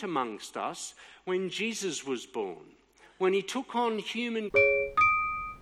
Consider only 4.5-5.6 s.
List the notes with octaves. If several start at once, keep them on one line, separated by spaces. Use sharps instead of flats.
G#4 C#5 D7
D#6 D7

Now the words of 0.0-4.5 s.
amongst us when Jesus was born when he took on human